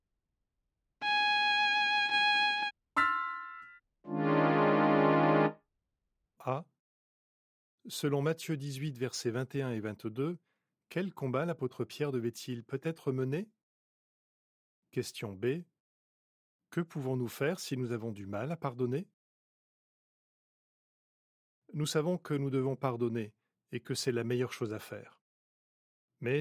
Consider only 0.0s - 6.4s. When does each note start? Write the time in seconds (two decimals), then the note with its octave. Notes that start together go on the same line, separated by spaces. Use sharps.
1.03 G#5
2.11 G#5
2.97 C6 E6 F6 A6 B6
4.07 D#3 G#3 C#4 D4 F4